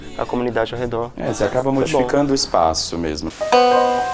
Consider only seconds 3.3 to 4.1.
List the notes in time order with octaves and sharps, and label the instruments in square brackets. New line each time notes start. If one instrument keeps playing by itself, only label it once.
[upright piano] D#5
[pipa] B3 [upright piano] C5
[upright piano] C5
D#5
F#5